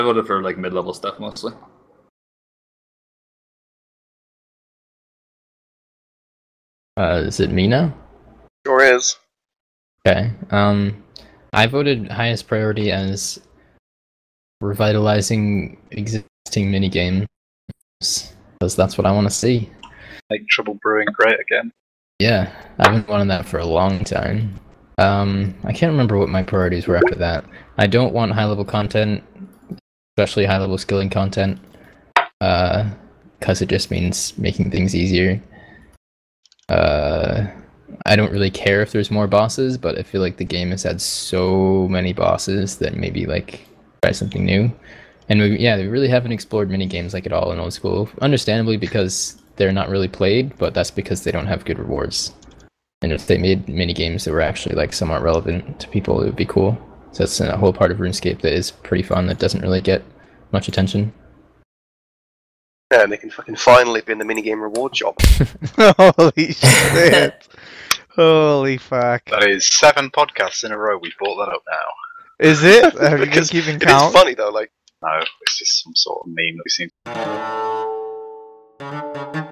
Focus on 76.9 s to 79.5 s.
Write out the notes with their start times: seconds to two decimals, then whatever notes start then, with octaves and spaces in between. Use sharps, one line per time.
77.06 A#2
77.15 A2
77.25 G#2
77.34 A2
78.80 C#3
78.91 D3
79.15 C#3
79.34 D#3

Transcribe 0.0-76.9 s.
voted for like mid-level stuff mostly. Uh, is it me now? Sure is. Okay. Um, I voted highest priority as revitalizing existing mini games because that's what I want to see. Make Trouble Brewing great again. Yeah, I've been wanting that for a long time. Um, I can't remember what my priorities were after that. I don't want high level content, especially high level skilling content, because it just means making things easier. Uh, I don't really care if there's more bosses, but I feel like the game has had so many bosses that maybe like try something new. And we, yeah, they really haven't explored mini games like at all in old school. Understandably, because they're not really played, but that's because they don't have good rewards. And if they made mini games that were actually like somewhat relevant to people, it would be cool. So that's a whole part of RuneScape that is pretty fun that doesn't really get much attention. Yeah, and they can fucking finally be in the minigame reward shop. Holy shit. Holy fuck. That is seven podcasts in a row. We brought that up now. Is it? Have you been Because keeping It is funny though, like No, it's just some sort of meme that we seem